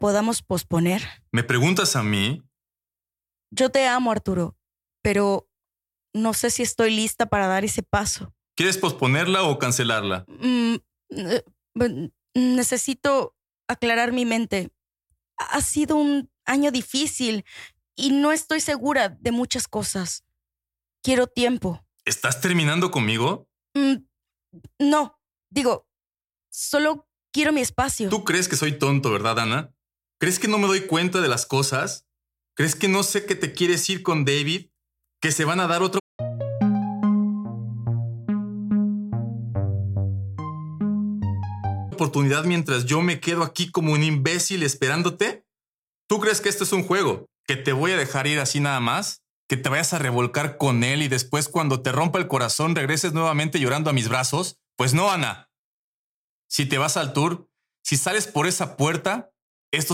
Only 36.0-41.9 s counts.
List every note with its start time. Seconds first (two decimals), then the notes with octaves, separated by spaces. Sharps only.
36.19 A#2 D#5
36.40 C#5
36.61 G#3 G5
36.75 G5
36.82 G#5
37.03 G#3 C6
37.45 A#2
37.87 A#2
38.28 G#3
38.71 G#3
39.13 A#2
39.55 G2
39.97 G2
40.38 D#3 C6
40.81 G#3
41.22 G2 A#5
41.43 G#5
41.64 G2 G5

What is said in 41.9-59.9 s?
oportunidad mientras yo me quedo aquí como un imbécil esperándote? ¿Tú crees que esto es un juego? ¿Que te voy a dejar ir así nada más? ¿Que te vayas a revolcar con él y después cuando te rompa el corazón regreses nuevamente llorando a mis brazos? Pues no, Ana. Si te vas al tour, si sales por esa puerta, esto